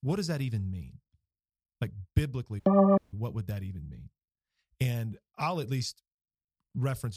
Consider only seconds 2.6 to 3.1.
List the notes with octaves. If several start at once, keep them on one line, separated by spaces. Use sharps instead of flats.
G3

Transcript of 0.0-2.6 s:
what does that even mean? Like biblically,